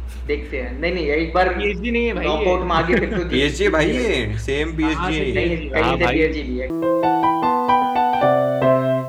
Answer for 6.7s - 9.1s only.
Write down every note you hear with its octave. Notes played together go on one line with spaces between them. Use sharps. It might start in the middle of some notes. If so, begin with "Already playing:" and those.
Already playing: E3
C5
E3 F#5 A5
G5 B5
B3 A5 C6
G5 B5
B3
F#5 A5
G5
C3 D5 F#5
C3 C5 E5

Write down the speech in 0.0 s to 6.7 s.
देखते हैं। नहीं नहीं एक बार PSG नहीं है भाई ये। नॉकआउट में आगे फिर तो पीएसजी भाई ये सेम हाँ, पीएसजी से नहीं कहीं हाँ से पीएसजी ली है